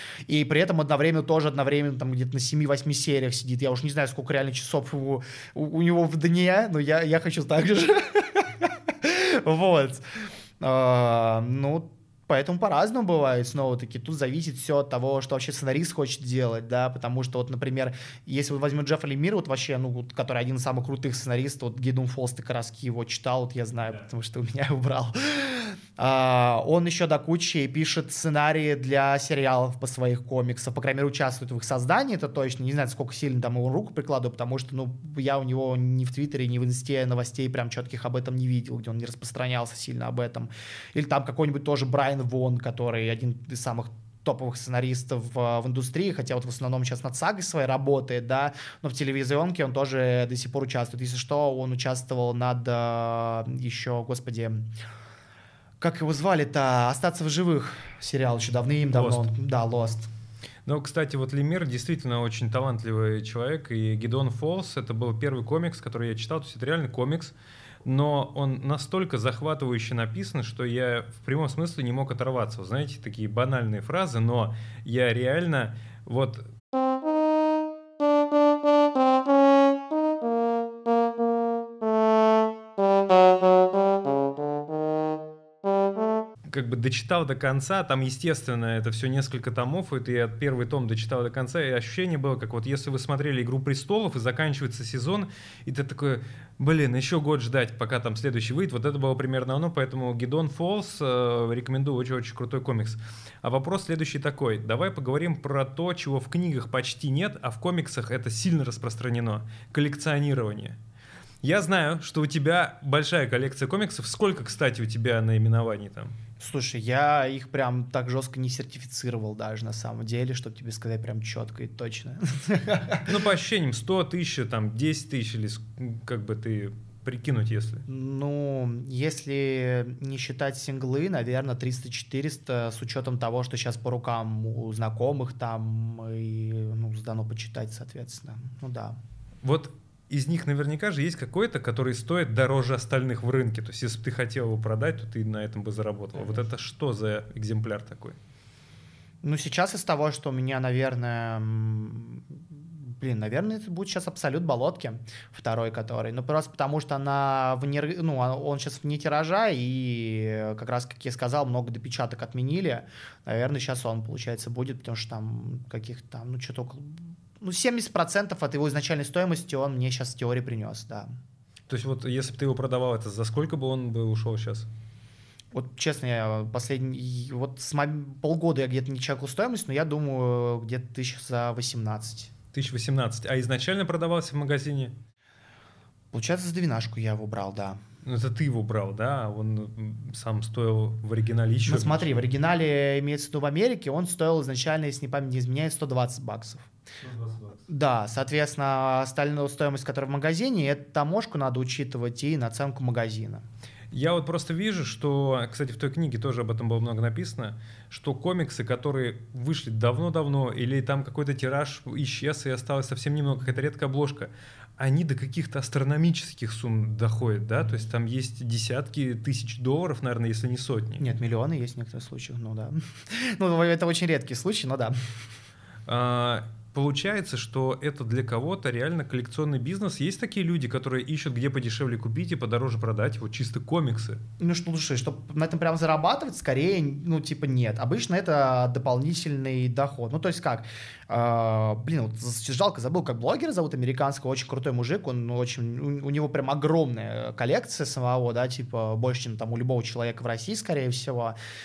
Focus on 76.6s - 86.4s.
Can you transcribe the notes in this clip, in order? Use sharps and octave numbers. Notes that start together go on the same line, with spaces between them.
C4
D#4
D4
D4
D4
C4
C#4
D#4
A#3
A#3
A#3
A3
G3
F#3
F#3
G3
C#3
D3
D#3
G3
A3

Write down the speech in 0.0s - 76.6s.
И при этом одновременно тоже одновременно там где-то на 7-8 сериях сидит. Я уж не знаю, сколько реально часов у, у, у него в дне, но я, я хочу так же. Вот. А, ну, Поэтому по-разному бывает, снова-таки. Тут зависит все от того, что вообще сценарист хочет делать, да, потому что вот, например, если вот возьмем Джеффа Лемира, вот вообще, ну, вот, который один из самых крутых сценаристов, вот Гидун Фолс, ты краски его читал, вот я знаю, да. потому что у меня его брал. А, он еще до кучи пишет сценарии для сериалов по своих комиксах, по крайней мере, участвует в их создании, это точно, не знаю, сколько сильно там его руку прикладываю, потому что, ну, я у него ни в Твиттере, ни в Инсте новостей прям четких об этом не видел, где он не распространялся сильно об этом. Или там какой-нибудь тоже Брайан Вон, который один из самых топовых сценаристов в, в индустрии, хотя вот в основном сейчас над сагой своей работает, да, но в телевизионке он тоже до сих пор участвует. Если что, он участвовал над э, еще, господи, как его звали-то, «Остаться в живых» сериал еще давным-давно. Lost. Да, Lost. Ну, кстати, вот Лемир действительно очень талантливый человек, и Гидон Фолс— это был первый комикс, который я читал, то есть это реально комикс, но он настолько захватывающе написан, что я в прямом смысле не мог оторваться. Вы знаете, такие банальные фразы, но я реально вот